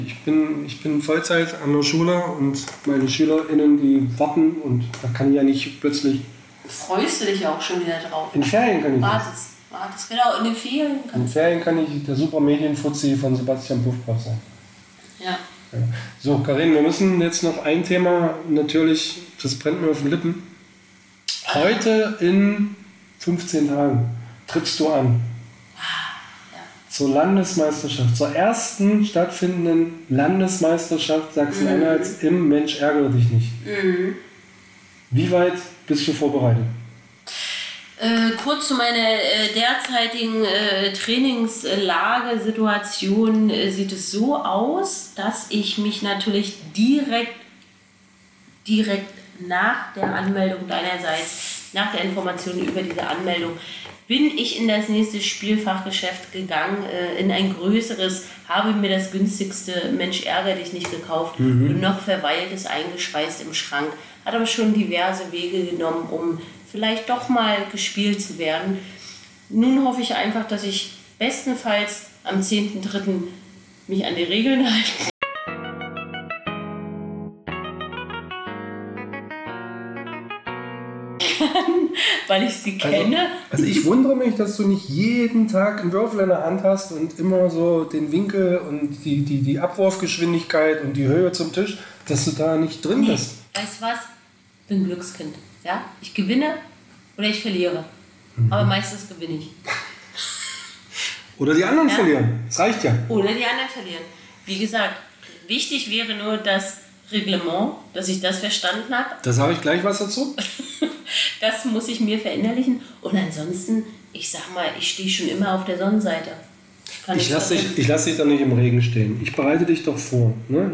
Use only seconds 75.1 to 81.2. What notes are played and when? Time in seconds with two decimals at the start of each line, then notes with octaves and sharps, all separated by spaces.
75.23 C#5
75.35 D#5
75.47 F#2 E3 A#3 E5
75.64 F#5
75.81 F#5
75.97 E5
76.14 F#5
76.30 E5
76.47 F#2 E3 G#3 D#5
77.48 E2 C#3
77.52 F#3 C#5
77.64 D#5
77.81 D#5
77.93 A#4
77.97 B4
78.10 G#4
78.13 A#4
78.31 F#4
78.47 G#2 F#3 A#3
78.97 B3
79.13 C#4
79.31 D#4
79.46 A#2 F#3 A#3
79.96 C#4
80.07 E4
80.13 D#4
80.30 G#4
80.47 B2 F#3 A#3 A#4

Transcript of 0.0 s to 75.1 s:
Ich bin, ich bin Vollzeit an der Schule und meine SchülerInnen, die warten und da kann ich ja nicht plötzlich. Freust du dich auch schon wieder drauf? In Ferien kann ich das. Wartest, wartest. Genau, in den Ferien In kannst Ferien kann ich der Super-Medienfuzzi von Sebastian Puffbach sein. Ja. Ja. So, Karin, wir müssen jetzt noch ein Thema, natürlich, das brennt mir auf den Lippen. Heute in 15 Tagen trittst du an. Zur Landesmeisterschaft, zur ersten stattfindenden Landesmeisterschaft Sachsen-Anhalts im Mensch ärgere dich nicht. Wie weit bist du vorbereitet? Äh, kurz zu meiner äh, derzeitigen äh, Trainingslage, Situation äh, sieht es so aus, dass ich mich natürlich direkt, direkt nach der Anmeldung deinerseits, nach der Information über diese Anmeldung, bin ich in das nächste Spielfachgeschäft gegangen, äh, in ein größeres, habe mir das günstigste Mensch ärger dich nicht gekauft und noch verweilt es eingeschweißt im Schrank, hat aber schon diverse Wege genommen, um vielleicht doch mal gespielt zu werden. Nun hoffe ich einfach, dass ich bestenfalls am 10.3. mich an die Regeln halten